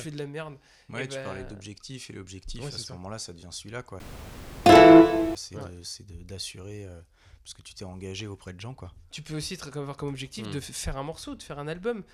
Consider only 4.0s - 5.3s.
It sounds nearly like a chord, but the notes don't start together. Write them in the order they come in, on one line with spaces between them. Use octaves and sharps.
F4 E4 A4 E3